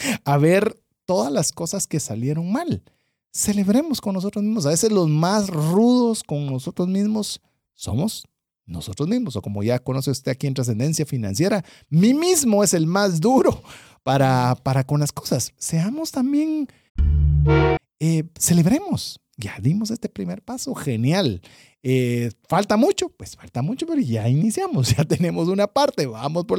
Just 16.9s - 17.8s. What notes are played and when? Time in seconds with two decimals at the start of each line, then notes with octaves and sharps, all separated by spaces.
16.98 D2
17.48 E4 F#4 A#4